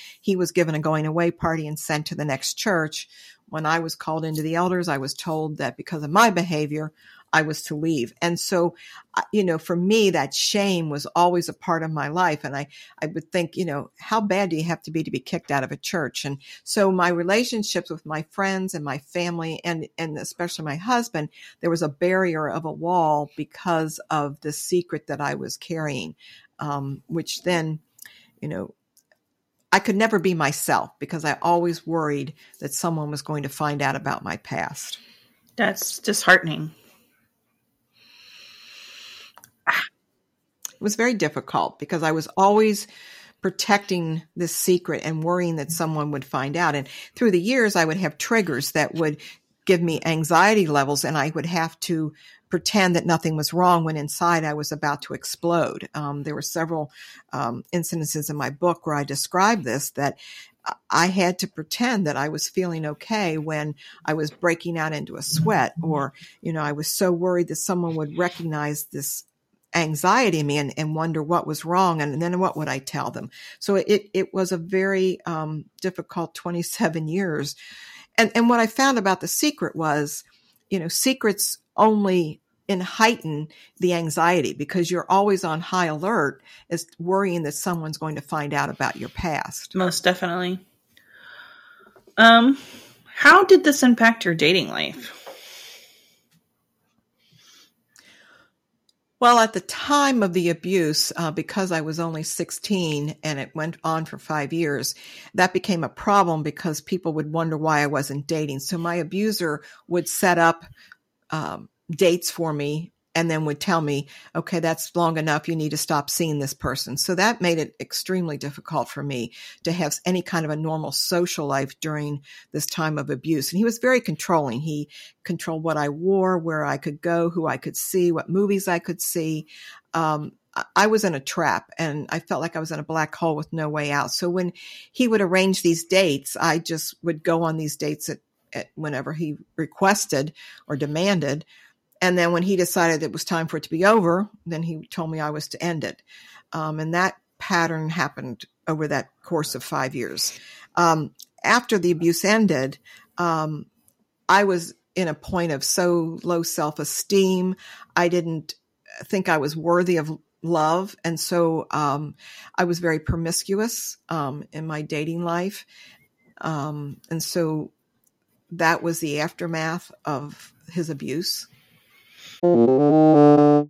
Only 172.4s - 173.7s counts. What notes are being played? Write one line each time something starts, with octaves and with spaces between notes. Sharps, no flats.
F3
A#2
C3
D3
D#3
D3
D3